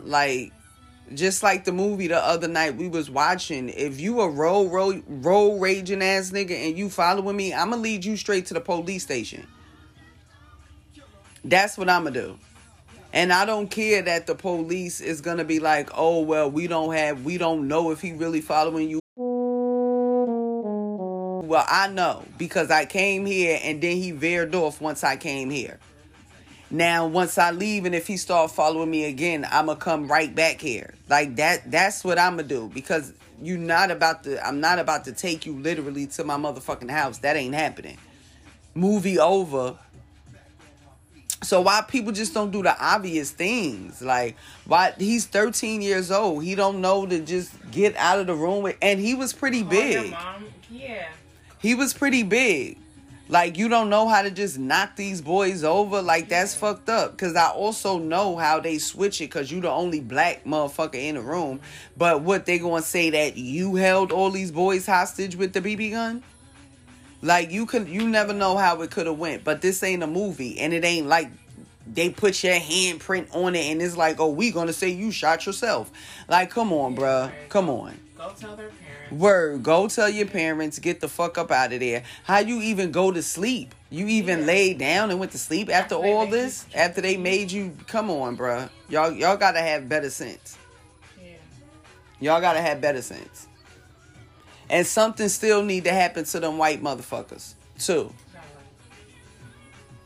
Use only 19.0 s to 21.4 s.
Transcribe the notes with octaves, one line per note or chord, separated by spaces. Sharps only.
B3
A#3
G#3
F#3